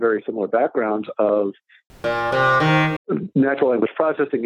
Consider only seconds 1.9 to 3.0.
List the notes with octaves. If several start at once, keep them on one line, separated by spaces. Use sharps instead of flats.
A#2
C3
D#3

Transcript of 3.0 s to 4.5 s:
natural language processing